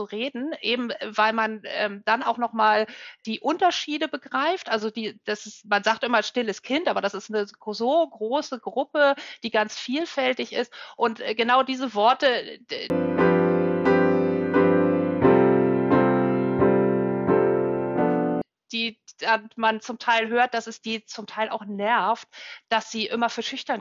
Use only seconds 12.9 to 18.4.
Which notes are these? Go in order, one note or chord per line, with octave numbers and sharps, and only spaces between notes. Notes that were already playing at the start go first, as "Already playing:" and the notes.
Already playing: G2 F3 C4 G4 B4
G2 F3 C4 G4 B4
G2 F3 C4 G4 B4
G2 F3 C4 G4 B4
C3 G3 C4 F4 A4
C3 G3 C4 F4 A4
C3 G3 C4 F4 A4
C3 G3 C4 F4 A4
F3 B3 D4 A4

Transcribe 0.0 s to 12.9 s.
reden, eben weil man ähm, dann auch nochmal die Unterschiede begreift. Also die, das ist, man sagt immer stilles Kind, aber das ist eine so große Gruppe, die ganz vielfältig ist. Und äh, genau diese Worte,